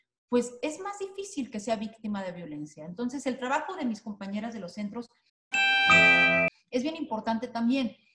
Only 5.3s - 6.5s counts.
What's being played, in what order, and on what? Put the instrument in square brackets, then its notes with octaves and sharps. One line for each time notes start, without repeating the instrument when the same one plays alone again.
[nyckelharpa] G5 [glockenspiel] E7
[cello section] F2 E5 [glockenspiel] D#6 D7 E7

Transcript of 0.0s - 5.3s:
pues es más difícil que sea víctima de violencia. Entonces, el trabajo de mis compañeras de los centros